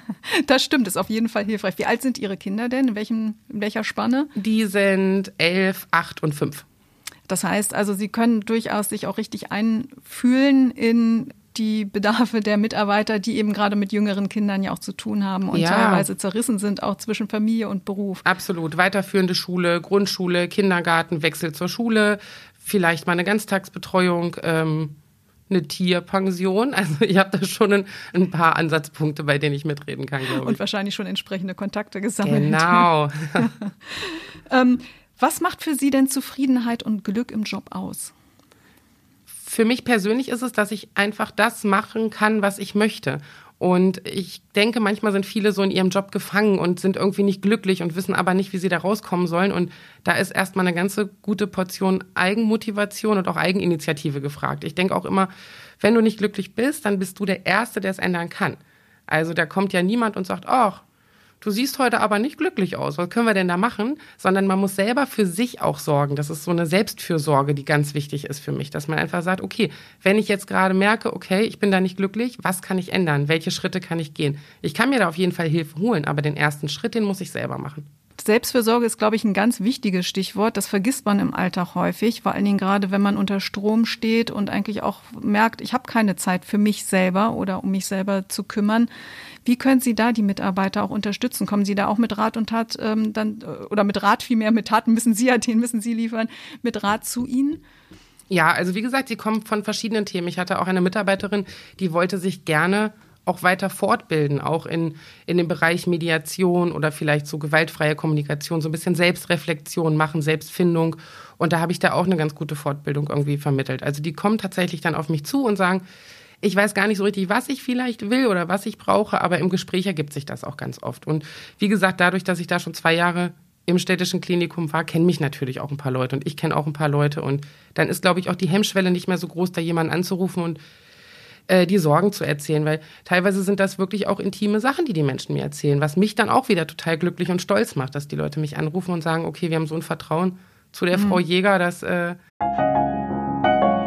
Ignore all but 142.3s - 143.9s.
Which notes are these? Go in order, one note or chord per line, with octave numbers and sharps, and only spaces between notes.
C#2 F5 G#5
C#3 D#5 F#5
C#2 F5 G#5
G#3
C#2
C#3
C#2 D#5 F#5
G#3 C#5 F5